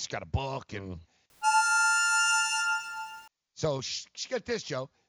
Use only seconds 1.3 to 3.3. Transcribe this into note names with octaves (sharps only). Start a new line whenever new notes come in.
A5 F6